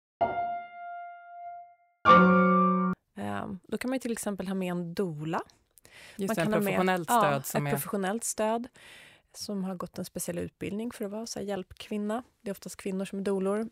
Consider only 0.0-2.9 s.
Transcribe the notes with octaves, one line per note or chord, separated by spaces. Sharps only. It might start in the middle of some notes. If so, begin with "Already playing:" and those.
F5
F#3 C5 C#6 D6 F6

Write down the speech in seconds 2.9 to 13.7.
Eh, då kan man till exempel ha med en dola Just man kan professionellt med, stöd. Ja, som ett är... professionellt stöd som har gått en speciell utbildning för att vara så hjälpkvinna. Det är oftast kvinnor som är dolor.